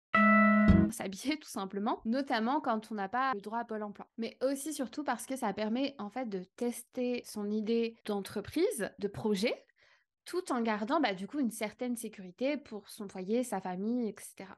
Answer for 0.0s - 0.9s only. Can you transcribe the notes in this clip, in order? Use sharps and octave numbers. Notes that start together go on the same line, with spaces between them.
G#3 E5
F#2 E3